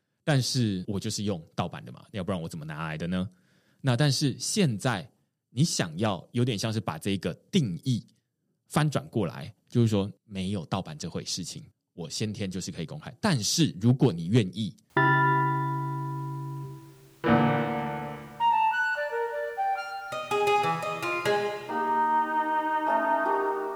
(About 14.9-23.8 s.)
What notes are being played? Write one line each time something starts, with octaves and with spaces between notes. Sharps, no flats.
C#3 E4 G4 B5 F6 A6
D2 A#2 E3
A#5
A5
F#6
D5
A#4
D5
G5
F6
D#5
G#4
G#4
E3
D#5
F4
G#3
A#3 D#4 G4
A3 C#4 A5
F#4 G4 A#4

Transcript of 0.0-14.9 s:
但是我就是用盗版的嘛，要不然我怎么拿来的呢？那但是现在你想要有点像是把这个定义翻转过来，就是说没有盗版这回事情，我先天就是可以公开，但是如果你愿意。